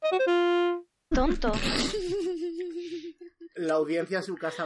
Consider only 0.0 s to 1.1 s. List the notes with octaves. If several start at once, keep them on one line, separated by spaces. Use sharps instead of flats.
D#5
F#4
C5
F4